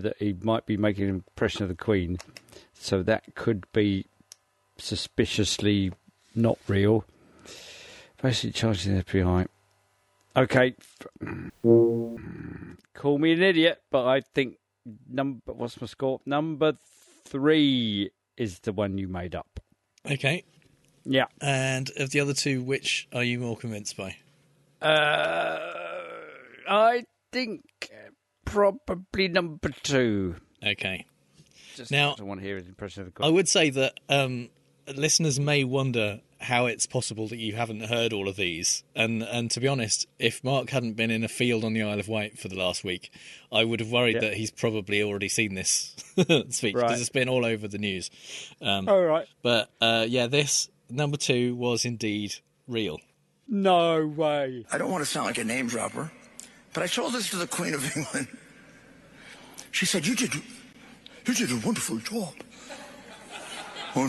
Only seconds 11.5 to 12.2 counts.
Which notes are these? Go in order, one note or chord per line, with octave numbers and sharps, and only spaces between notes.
A#2